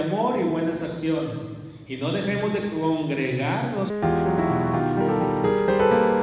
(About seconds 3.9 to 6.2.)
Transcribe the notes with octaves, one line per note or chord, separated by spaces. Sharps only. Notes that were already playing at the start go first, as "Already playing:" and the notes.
Already playing: G#3
E2 F4 G4
F#3
E4 F#4
B2
F#4
D#3 F4 G4
G3 A#4
G4 A4
G3
G3 G#4 A#4
G3 C5
A4 B4
A#3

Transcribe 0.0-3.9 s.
amor y buenas acciones. Y no dejemos de congregarnos